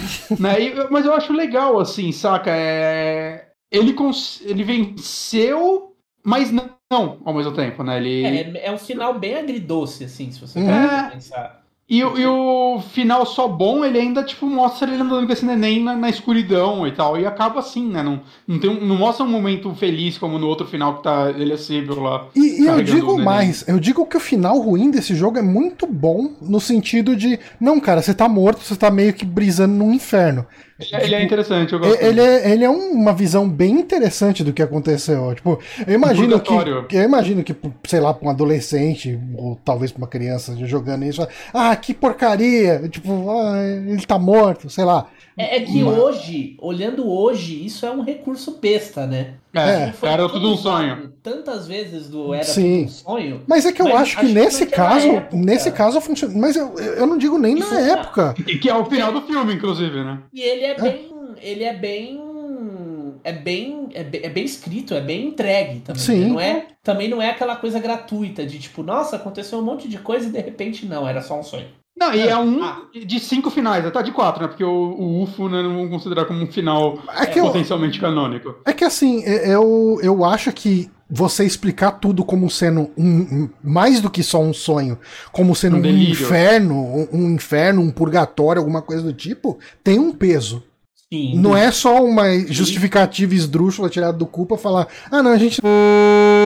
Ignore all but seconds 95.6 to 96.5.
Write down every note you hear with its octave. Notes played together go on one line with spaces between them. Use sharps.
G#3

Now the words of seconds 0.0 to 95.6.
né? E- mas eu acho legal, assim, saca? É... Ele, cons... ele venceu, mas não, não ao mesmo tempo, né? Ele... É, é um final bem agridoce, assim, se você Uhum. pensar. E, o- e o final só bom, ele ainda, tipo, mostra ele andando com esse neném na, na escuridão e tal. E acaba assim, né? Não, não, tem não mostra um momento feliz como no outro final que tá ele e a Sibyl lá. E, e eu digo mais, eu digo que o final ruim desse jogo é muito bom no sentido de, não, cara, você tá morto, você tá meio que brisando num inferno. Ele é Tipo, interessante, eu gosto. Ele é, ele é uma visão bem interessante do que aconteceu. Tipo, eu imagino que, eu imagino que, sei lá, pra um adolescente, ou talvez pra uma criança jogando isso, ah, que porcaria! Tipo, ah, ele tá morto, sei lá. É, é que Mas- hoje, olhando hoje, isso é um recurso besta, né? É, É. Foi era tudo um sonho. Tantas vezes do era Sim. tudo um sonho. Mas é que eu Mas acho que acho que nesse caso, época- nesse caso funciona. Mas eu, eu não digo nem na funciona. época. E que é o final do filme, inclusive, né? E ele é bem. Ele é bem. É bem, é bem. é bem escrito, é bem entregue também. Sim. Não é, também não é aquela coisa gratuita de tipo, nossa, aconteceu um monte de coisa e de repente não, era só um sonho. Não, e é um Ah. de cinco finais, tá de quatro, né? Porque o, o UFO né, não vamos considerar como um final É que, eu, potencialmente canônico. é que assim, eu, eu acho que você explicar tudo como sendo um, mais do que só um sonho, como sendo Um um, inferno, um, um inferno, um purgatório, alguma coisa do tipo, tem um peso. Sim. Não é só uma justificativa esdrúxula tirada do cu pra falar, ah, não, a gente